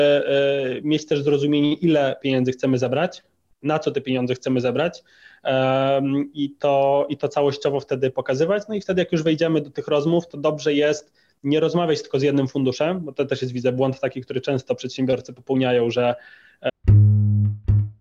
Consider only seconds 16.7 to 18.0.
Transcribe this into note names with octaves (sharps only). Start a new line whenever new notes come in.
G#2
G#2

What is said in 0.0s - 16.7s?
e, mieć też zrozumienie, ile pieniędzy chcemy zebrać, na co te pieniądze chcemy zebrać i to, i to całościowo wtedy pokazywać. No i wtedy, jak już wejdziemy do tych rozmów, to dobrze jest nie rozmawiać tylko z jednym funduszem, bo to też jest, widzę, błąd taki, który często przedsiębiorcy popełniają, że